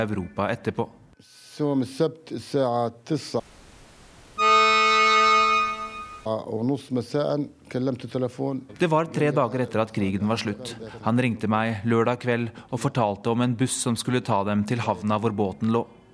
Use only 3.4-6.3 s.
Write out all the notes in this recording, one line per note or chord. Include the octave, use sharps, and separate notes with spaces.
A3 D#6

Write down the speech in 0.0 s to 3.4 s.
Europa etterpå.